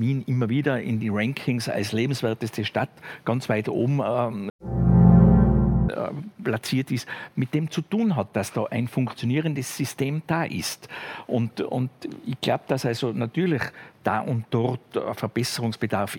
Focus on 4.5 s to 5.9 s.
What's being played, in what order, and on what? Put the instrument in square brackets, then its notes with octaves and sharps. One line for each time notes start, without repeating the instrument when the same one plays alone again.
[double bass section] B1 G2 C#3 F3 G3 A3